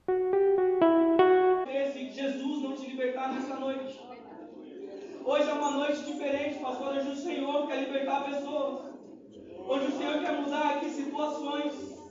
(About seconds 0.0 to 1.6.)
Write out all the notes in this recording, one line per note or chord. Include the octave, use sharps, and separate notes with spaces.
F#4
G4
F#4
E4
F#4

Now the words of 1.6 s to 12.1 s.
ter se Jesus não te libertar nessa noite. Hoje é uma noite diferente, pastor. Hoje o Senhor quer libertar pessoas. Hoje o Senhor quer mudar aqui situações.